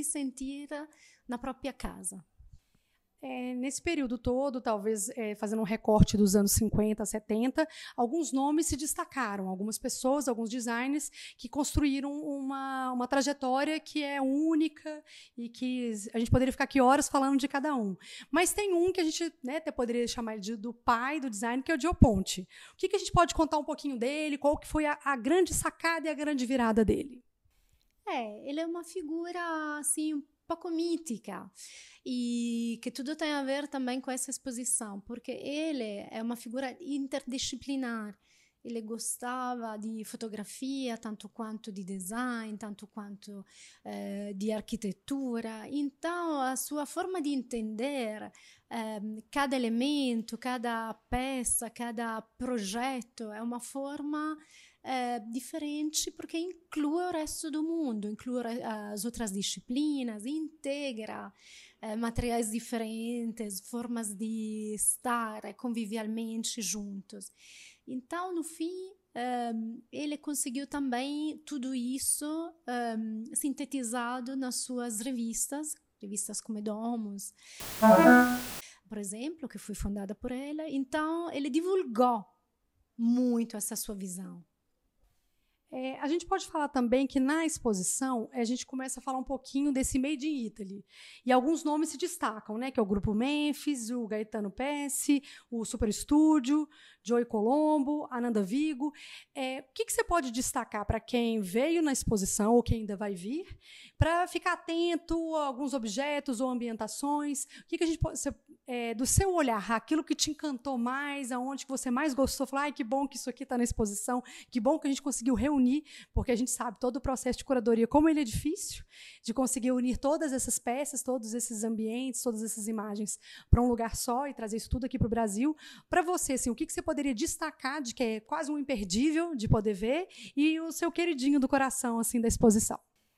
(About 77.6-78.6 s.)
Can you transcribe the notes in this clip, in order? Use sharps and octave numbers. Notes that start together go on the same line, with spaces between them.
A3
F#3
E4
B3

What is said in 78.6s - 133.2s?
por exemplo, que foi fundada por ele. Então, ele divulgou muito essa sua visão. É, a gente pode falar também que na exposição a gente começa a falar um pouquinho desse Made in Italy. E alguns nomes se destacam, né? Que é o Grupo Memphis, o Gaetano Pesce, o Super Studio, Joey Colombo, Ananda Vigo. É, o que, que você pode destacar para quem veio na exposição ou quem ainda vai vir, para ficar atento a alguns objetos ou ambientações? O que, que a gente pode, você é, do seu olhar, aquilo que te encantou mais, aonde que você mais gostou, falar, ai, que bom que isso aqui está na exposição, que bom que a gente conseguiu reunir, porque a gente sabe todo o processo de curadoria, como ele é difícil, de conseguir unir todas essas peças, todos esses ambientes, todas essas imagens para um lugar só e trazer isso tudo aqui para o Brasil. Para você, assim, o que, que você poderia destacar de que é quase um imperdível de poder ver e o seu queridinho do coração, assim, da exposição?